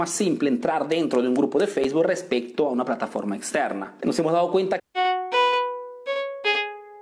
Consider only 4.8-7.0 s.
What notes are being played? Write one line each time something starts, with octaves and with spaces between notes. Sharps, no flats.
F#4
B4
C#5
G#4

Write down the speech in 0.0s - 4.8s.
más simple entrar dentro de un grupo de Facebook respecto a una plataforma externa. Nos hemos dado cuenta